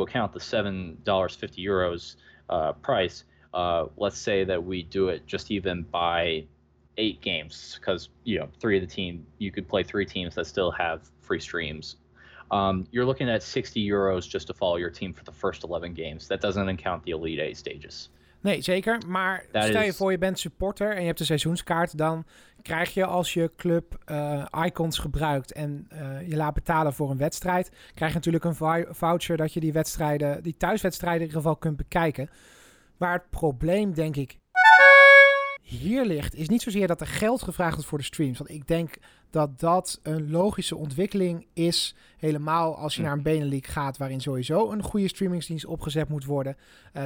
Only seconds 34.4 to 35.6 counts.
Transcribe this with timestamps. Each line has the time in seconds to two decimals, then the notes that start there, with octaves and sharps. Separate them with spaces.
34.56 F#5
34.64 A5
34.71 F#5
34.79 C#5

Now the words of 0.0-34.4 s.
account the seven dollars fifty euros uh, price, uh, let's say that we do it just even by eight games, because you know three of the team you could play three teams that still have free streams. Um, you're looking at 60 euros just to follow your team for the first 11 games. That doesn't count the Elite Eight stages. Nee, zeker. Maar That stel je voor je bent supporter en je hebt een seizoenskaart, dan krijg je als je club eh, icons gebruikt en eh, je laat betalen voor een wedstrijd, krijg je natuurlijk een vou- voucher dat je die wedstrijden, die thuiswedstrijden in ieder geval kunt bekijken. Waar het probleem, denk ik,